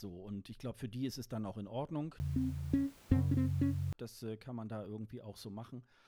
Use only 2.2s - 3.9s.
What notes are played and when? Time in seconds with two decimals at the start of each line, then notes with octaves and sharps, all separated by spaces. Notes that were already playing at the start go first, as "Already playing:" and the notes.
Already playing: E2 C#3
2.36 C4
2.73 C#4
3.11 F#2 C4
3.16 C#3
3.31 C#4
3.37 C4
3.61 C#4